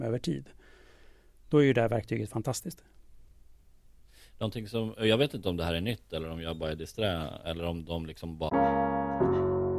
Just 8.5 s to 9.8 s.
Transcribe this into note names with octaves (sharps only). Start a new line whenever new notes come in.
C#2 C#3 A#3 C#4 A#4
F#1 F#2 F#3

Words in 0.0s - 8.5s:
över tid. Då är ju det här verktyget fantastiskt. Någonting som, jag vet inte om det här är nytt eller om jag bara är disträ eller om de liksom bara